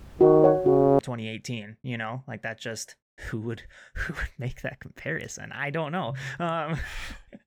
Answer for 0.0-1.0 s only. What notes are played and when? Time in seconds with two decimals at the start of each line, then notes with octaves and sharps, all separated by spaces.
0.21 D#3 F#4
0.44 C#5 F#5
0.66 C#3 F#4